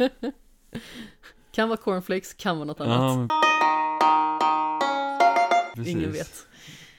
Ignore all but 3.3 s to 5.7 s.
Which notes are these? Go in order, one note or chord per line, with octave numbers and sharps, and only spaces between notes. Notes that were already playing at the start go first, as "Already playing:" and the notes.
Already playing: D#4
D#5
D#3
D#3
D#3
C#4
F#3 F5
F5
F5